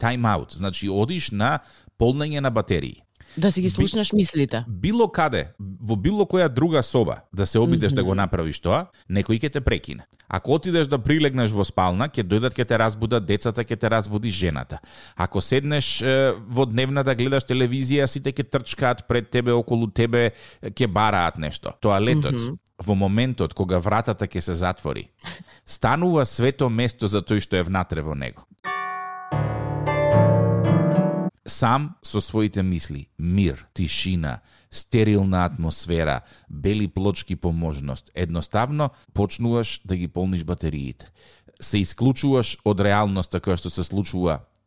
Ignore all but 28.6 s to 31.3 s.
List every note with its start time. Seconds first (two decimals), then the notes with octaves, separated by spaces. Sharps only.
28.64 G4 F#5 C#6 D6 A6 A#6
29.31 A1 D2
29.86 G4 C5 D5 A5 C6 D6
30.11 D#2 A2 F3 A3 A#3 C#4
30.64 D#3 F3 G3 B3 D4 E4
30.91 E3 F#3